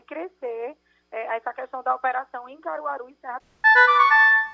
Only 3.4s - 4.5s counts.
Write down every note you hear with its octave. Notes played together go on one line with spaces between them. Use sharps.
A5
B4
D6
C#6
A5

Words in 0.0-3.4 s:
crescer é, essa questão da operação em Caruaru e Serra